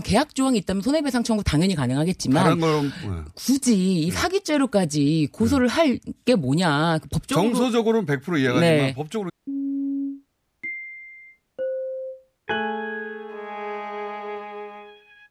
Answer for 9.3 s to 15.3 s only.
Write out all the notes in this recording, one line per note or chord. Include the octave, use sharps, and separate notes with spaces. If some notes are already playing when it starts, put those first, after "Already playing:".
C#4
C7
C5
A3 G#4 G#5 F#6 F#7
G#3